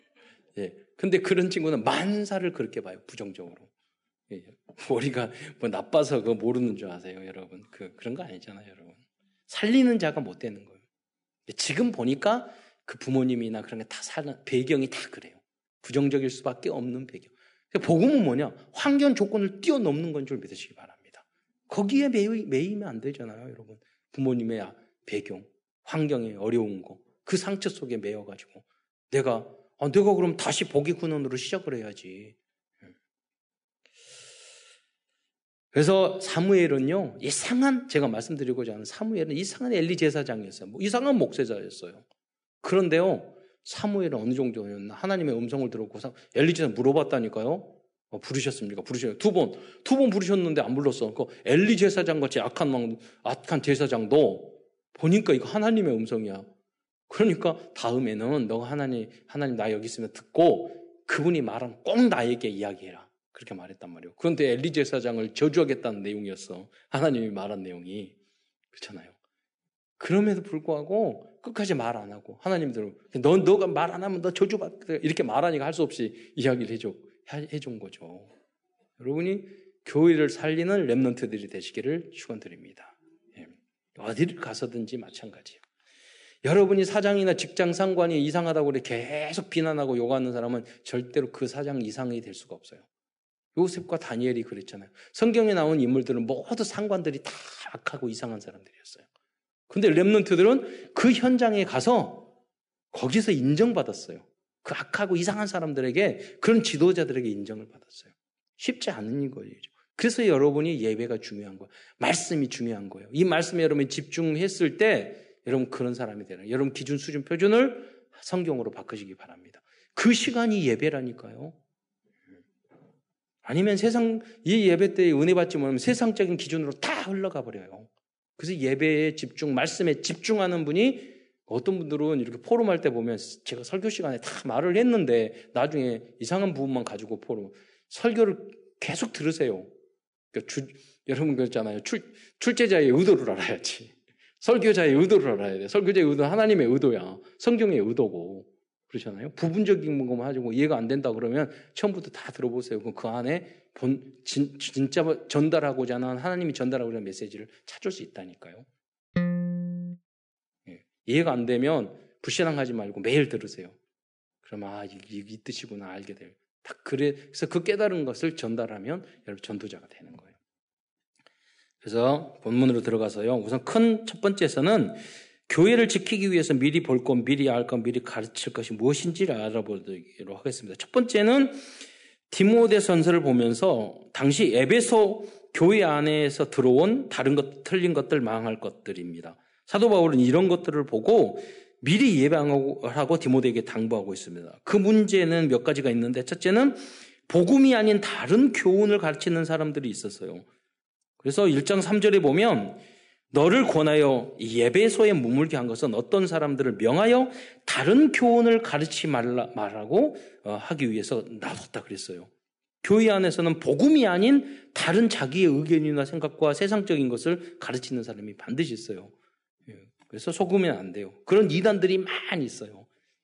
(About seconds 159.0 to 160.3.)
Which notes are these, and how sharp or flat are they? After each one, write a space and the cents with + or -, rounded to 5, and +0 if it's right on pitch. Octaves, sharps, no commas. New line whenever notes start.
F3 +10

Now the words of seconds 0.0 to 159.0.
예. 근데 그런 친구는 만사를 그렇게 봐요. 부정적으로. 예. 머리가 뭐 나빠서 그거 모르는 줄 아세요, 여러분? 그, 그런 거 아니잖아요, 여러분. 살리는 자가 못 되는 거예요. 지금 보니까 그 부모님이나 그런 게 다 사는, 배경이 다 그래요. 부정적일 수밖에 없는 배경. 그러니까 복음은 뭐냐? 환경 조건을 뛰어넘는 건 줄 믿으시기 바랍니다. 거기에 매이, 매이면 안 되잖아요, 여러분. 부모님의 배경. 환경에 어려운 거, 그 상처 속에 매여가지고 내가 아, 내가 그럼 다시 보기 군원으로 시작을 해야지. 그래서 사무엘은요 이상한 제가 말씀드리고자 하는 사무엘은 이상한 엘리 제사장이었어요. 뭐 이상한 목세자였어요. 그런데요 사무엘은 어느 정도였나 하나님의 음성을 들었고 엘리 제사 물어봤다니까요. 어, 부르셨습니까? 부르셔요. 두 번, 두 번 부르셨는데 안 불렀어. 그 엘리 제사장 같이 악한 왕, 악한 제사장도 보니까 이거 하나님의 음성이야. 그러니까 다음에는 너가 하나님, 하나님 나 여기 있으면 듣고 그분이 말한 꼭 나에게 이야기해라. 그렇게 말했단 말이에요. 그런데 엘리 제사장을 저주하겠다는 내용이었어. 하나님이 말한 내용이. 그렇잖아요. 그럼에도 불구하고 끝까지 말 안 하고 하나님들 너 너가 말 안 하면 너 저주받 이렇게 말하니까 할 수 없이 이야기를 해줘 해준 거죠. 여러분이 교회를 살리는 렘넌트들이 되시기를 축원드립니다. 예. 어디를 가서든지 마찬가지예요. 여러분이 사장이나 직장 상관이 이상하다고 그래 계속 비난하고 욕하는 사람은 절대로 그 사장 이상이 될 수가 없어요. 요셉과 다니엘이 그랬잖아요. 성경에 나온 인물들은 모두 상관들이 다 악하고 이상한 사람들이었어요. 근데 렘넌트들은 그 현장에 가서 거기서 인정받았어요. 그 악하고 이상한 사람들에게 그런 지도자들에게 인정을 받았어요. 쉽지 않은 거예요. 그래서 여러분이 예배가 중요한 거예요. 말씀이 중요한 거예요. 이 말씀에 여러분이 집중했을 때 여러분 그런 사람이 되는 여러분 기준 수준 표준을 성경으로 바꾸시기 바랍니다. 그 시간이 예배라니까요. 아니면 세상 이 예배 때 은혜 받지 못하면 세상적인 기준으로 다 흘러가 버려요. 그래서 예배에 집중, 말씀에 집중하는 분이 어떤 분들은 이렇게 포럼할 때 보면 제가 설교 시간에 다 말을 했는데 나중에 이상한 부분만 가지고 포럼 설교를 계속 들으세요. 그러니까 주, 여러분 그랬잖아요. 출, 출제자의 의도를 알아야지. 설교자의 의도를 알아야 돼. 설교자의 의도는 하나님의 의도야. 성경의 의도고. 그렇잖아요. 부분적인 것만 가지고 이해가 안 된다 그러면 처음부터 다 들어보세요. 그 안에 본, 진, 진짜 전달하고자 하는 하나님이 전달하고자 하는 메시지를 찾을 수 있다니까요.